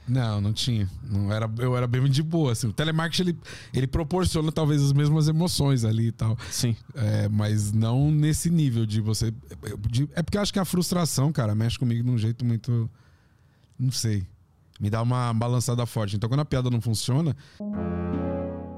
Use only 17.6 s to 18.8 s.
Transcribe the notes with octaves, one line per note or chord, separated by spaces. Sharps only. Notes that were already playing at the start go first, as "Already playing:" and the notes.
Already playing: G#3
F2
B3 C#4